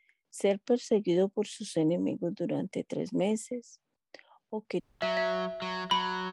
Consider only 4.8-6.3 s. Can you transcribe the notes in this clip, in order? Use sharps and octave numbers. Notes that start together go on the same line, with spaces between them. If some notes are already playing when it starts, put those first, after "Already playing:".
F#3 E5
E5
F#3
F#3 B5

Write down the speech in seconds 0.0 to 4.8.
ser perseguido por sus enemigos durante tres meses, que